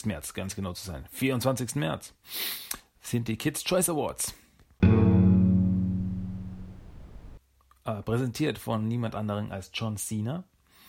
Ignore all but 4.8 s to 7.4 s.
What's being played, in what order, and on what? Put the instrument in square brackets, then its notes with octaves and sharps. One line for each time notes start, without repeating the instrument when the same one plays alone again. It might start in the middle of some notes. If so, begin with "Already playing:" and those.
[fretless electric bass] F#2 A2